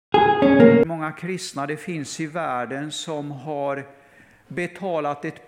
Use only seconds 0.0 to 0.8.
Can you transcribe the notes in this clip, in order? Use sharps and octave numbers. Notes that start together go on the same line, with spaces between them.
G#4
C#4
A#3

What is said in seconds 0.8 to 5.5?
många kristna det finns i världen som har betalat ett